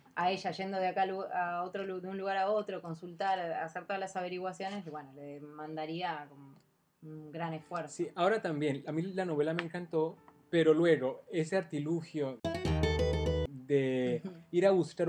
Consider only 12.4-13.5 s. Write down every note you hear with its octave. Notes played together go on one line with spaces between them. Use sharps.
E4
F#4
D#2 D#3 G4
A4
B4
A4
B4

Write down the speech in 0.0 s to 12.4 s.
a ella yendo de acá a otro de un lugar a otro, consultar, hacer todas las averiguaciones, y bueno, le mandaría como un gran esfuerzo. Sí, ahora también, a mí la novela me encantó, pero luego ese artilugio